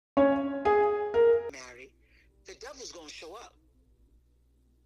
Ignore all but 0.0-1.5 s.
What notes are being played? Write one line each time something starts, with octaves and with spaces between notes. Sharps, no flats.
C#4 C#5
G#4
A#4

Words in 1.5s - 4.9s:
married, the devil's gonna show up.